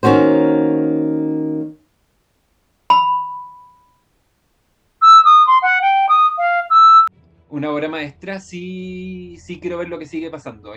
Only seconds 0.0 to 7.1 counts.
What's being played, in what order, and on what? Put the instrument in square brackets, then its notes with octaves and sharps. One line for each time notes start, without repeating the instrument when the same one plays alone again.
[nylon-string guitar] D#3 A#3 C#4 F#4 C5
[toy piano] B5
[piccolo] E6
D#6
C6
F#5
G5
D#6
F5
E6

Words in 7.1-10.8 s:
una obra maestra, sí, sí quiero ver lo que sigue pasando.